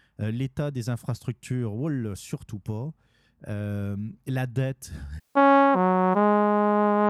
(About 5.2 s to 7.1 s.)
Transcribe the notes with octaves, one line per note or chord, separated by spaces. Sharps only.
C#4
F#3
G#3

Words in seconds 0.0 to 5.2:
Euh, l'état des infrastructures, surtout pas. Euh, la dette,